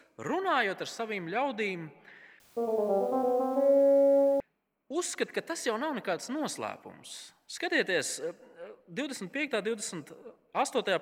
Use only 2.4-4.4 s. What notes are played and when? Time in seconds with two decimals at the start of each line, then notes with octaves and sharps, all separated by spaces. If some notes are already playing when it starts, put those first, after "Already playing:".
2.57 A#3
2.67 A3
2.78 G#3
2.89 G3
3.00 B3
3.12 C4
3.23 B3
3.40 C4
3.56 C#4